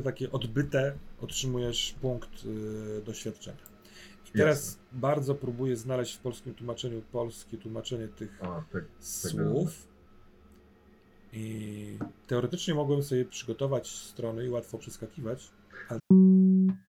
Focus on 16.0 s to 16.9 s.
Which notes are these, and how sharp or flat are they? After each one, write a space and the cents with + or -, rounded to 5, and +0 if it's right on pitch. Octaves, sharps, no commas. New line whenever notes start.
F#3 +30